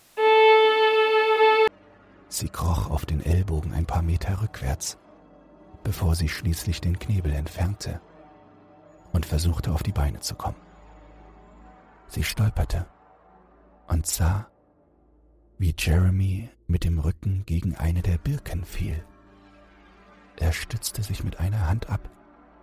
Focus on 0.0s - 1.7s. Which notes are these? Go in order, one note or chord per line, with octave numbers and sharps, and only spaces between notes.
A4
A4